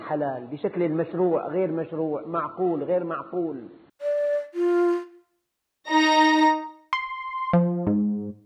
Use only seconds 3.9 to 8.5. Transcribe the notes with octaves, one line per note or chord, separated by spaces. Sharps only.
D5
F4
D#4 A#5 A#6
C6
F3
G#2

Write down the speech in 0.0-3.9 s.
حلال بشكل مشروع غير مشروع معقول غير معقول.